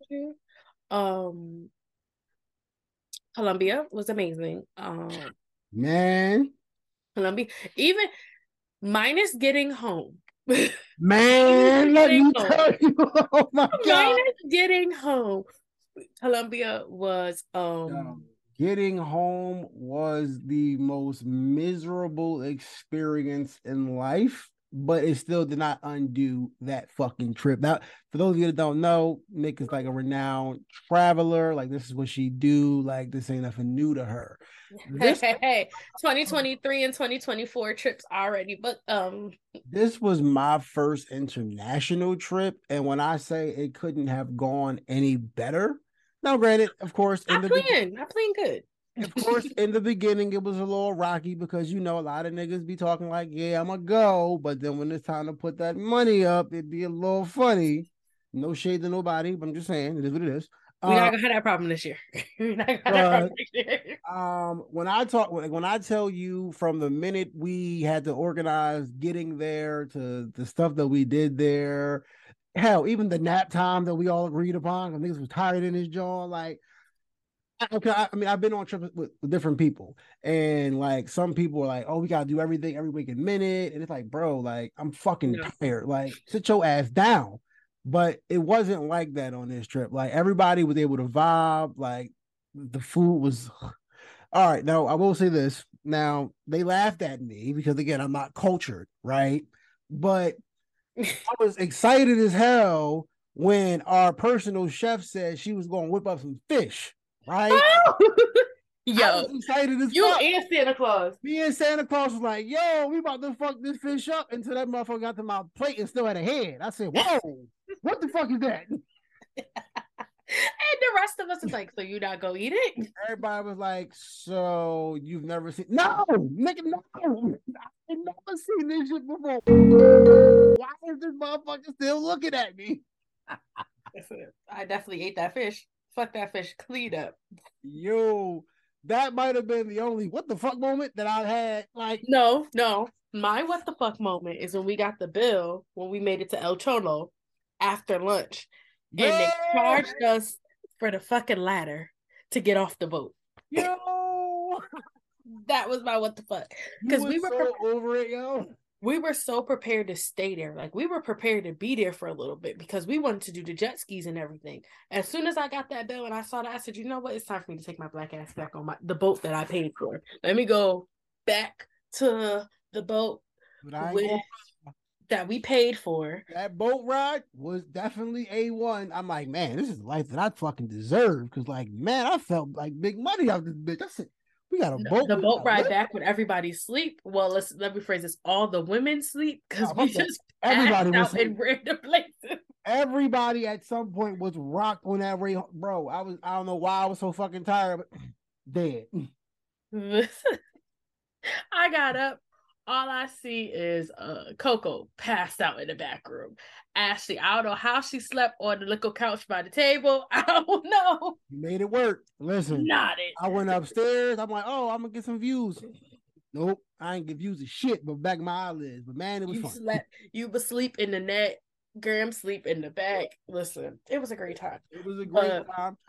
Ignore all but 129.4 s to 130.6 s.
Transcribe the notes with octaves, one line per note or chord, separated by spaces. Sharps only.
E2 C3 G3 A#3 C#4 A#4
A#4
C5
A#4
C5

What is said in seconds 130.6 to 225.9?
Why is this motherfucker still looking at me?" I definitely ate that fish. Fuck that fish clean up. Yo, that might have been the only what the fuck moment that I had. Like, no, no. My what the fuck moment is when we got the bill when we made it to El Cholo after lunch. And they charged us for the fucking ladder to get off the boat. Yo, that was my what the fuck. Because we were so over it, yo we were so prepared to stay there. Like we were prepared to be there for a little bit because we wanted to do the jet skis and everything. As soon as I got that bill and I saw that, I said, you know what? It's time for me to take my black ass back on my the boat that I paid for. Let me go back to the boat with, that we paid for. That boat ride was definitely A1. I'm like, man, this is the life that I fucking deserve. Cause like, man, I felt like big money out this bitch. That's it. We got a boat. The boat ride back when everybody sleep. Well, let's let me phrase this: all the women sleep because we just everybody was in random places. Everybody at some point was rocked on that way, bro. I was I don't know why I was so fucking tired, but dead. I got up all I see is uh Coco passed out in the back room. Ashley, I don't know how she slept on the little couch by the table. I don't know. You made it work. Listen, not it. I went upstairs. I'm like, oh, I'm gonna get some views. Nope, I ain't views a shit, but back of my eyelids. But man, it was You fun. slept. You would sleep in the net. Graham sleep in the back. Listen, it was a great time. It was a great Uh, time.